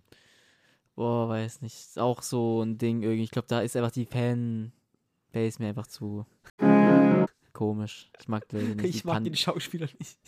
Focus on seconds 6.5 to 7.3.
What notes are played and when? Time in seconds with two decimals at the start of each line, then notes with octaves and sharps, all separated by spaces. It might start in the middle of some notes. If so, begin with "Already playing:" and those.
6.62 C#3 F3 G#3
6.82 D#3
6.87 C#3 F3
7.11 D#3 F#3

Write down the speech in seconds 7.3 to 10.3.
komisch. Ich mag Leute nicht. Ich mag Pun- den Schauspieler nicht.